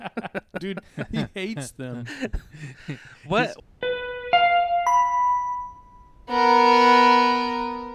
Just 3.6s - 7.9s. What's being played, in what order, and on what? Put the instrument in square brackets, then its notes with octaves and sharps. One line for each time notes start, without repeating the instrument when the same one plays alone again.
[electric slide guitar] B4
F5
[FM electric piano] B5
[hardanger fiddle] B3 A#4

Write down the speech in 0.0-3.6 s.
dude, he hates them. what?